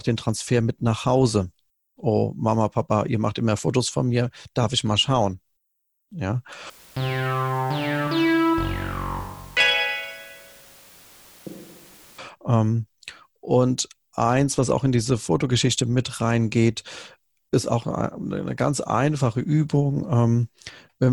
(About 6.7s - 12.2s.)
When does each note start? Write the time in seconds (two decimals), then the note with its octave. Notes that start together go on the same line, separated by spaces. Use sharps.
6.96 C3
7.70 D3
8.11 E4
8.58 F#1
9.57 B4 C#5 E5 G#5